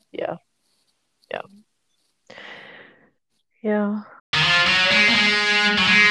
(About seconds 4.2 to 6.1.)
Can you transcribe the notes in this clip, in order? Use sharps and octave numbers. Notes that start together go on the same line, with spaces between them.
D#3
F3
F#3
G#3
A#3
G#3
F#3
G#3